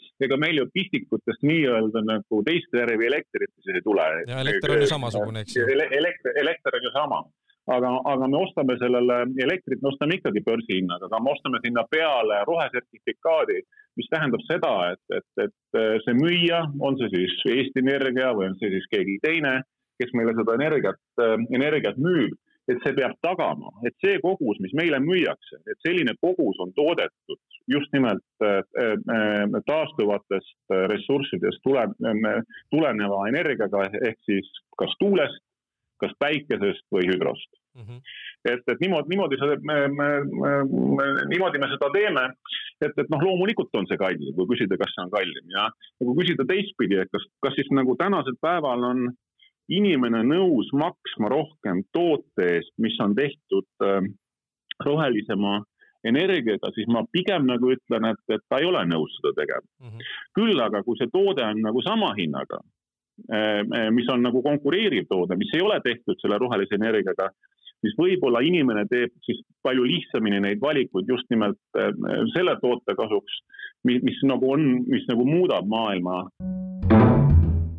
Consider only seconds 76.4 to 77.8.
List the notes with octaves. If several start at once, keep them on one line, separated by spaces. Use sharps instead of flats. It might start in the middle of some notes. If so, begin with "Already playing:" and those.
Already playing: F#3
F#2
A2
B2
C#3
E3
E2
E2